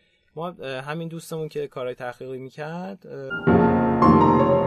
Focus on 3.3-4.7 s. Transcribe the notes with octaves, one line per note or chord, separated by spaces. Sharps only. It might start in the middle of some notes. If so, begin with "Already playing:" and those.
Already playing: F6
F#1 F2 C#3
F1 F2 D#3 A#3 C6
A#5
C#5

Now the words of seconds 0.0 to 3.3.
ما همین دوستمون که کارهای تحقیقی می‌کرد